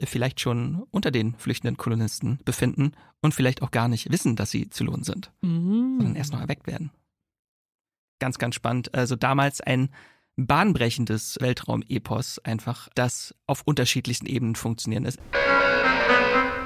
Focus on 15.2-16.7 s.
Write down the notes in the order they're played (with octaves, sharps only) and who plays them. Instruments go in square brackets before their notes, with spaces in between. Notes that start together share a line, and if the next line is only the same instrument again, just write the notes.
[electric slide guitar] B4 C#5
[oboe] C#4
[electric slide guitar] B4 C#5
[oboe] C4 [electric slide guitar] A#4 C5
[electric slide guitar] D5
[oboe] B3 [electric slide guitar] B4 C#5
[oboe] C4